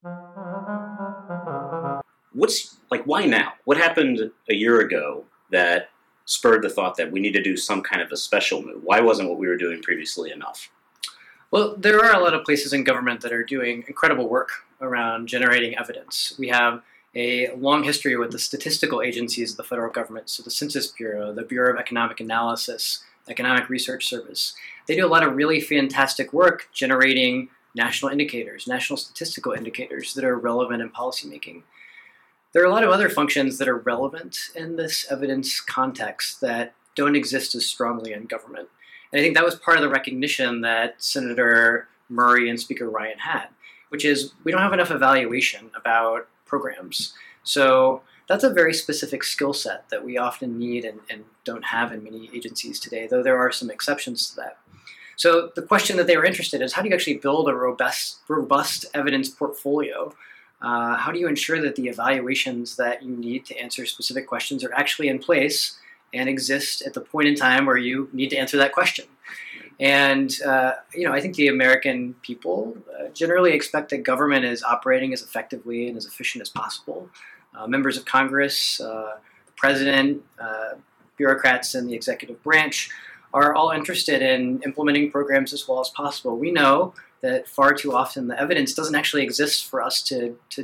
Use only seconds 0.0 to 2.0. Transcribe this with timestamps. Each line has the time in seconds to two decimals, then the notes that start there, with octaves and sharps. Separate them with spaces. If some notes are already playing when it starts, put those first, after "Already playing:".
0.04 F3
0.36 G3
0.44 F3
0.53 G3
0.67 G#3
0.98 G3
1.29 F3
1.46 E3
1.50 C#3
1.71 E3
1.83 C#3